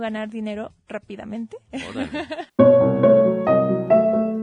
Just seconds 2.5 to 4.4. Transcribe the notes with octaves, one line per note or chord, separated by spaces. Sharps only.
B2 C#5
C2
A3 C#5
F#3
C2 D#5
F#3
A3 E5
A3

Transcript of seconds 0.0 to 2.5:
ganar dinero rápidamente.